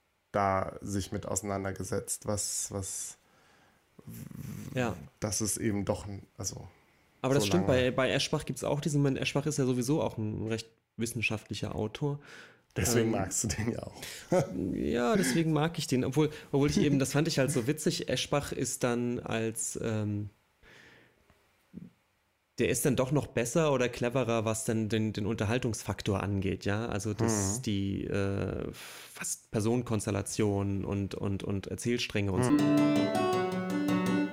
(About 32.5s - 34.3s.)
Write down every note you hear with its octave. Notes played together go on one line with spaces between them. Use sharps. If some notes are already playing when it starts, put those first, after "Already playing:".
Already playing: D3
A3
D4
A3
F#4
F#3
F#3
D4
F#3
D4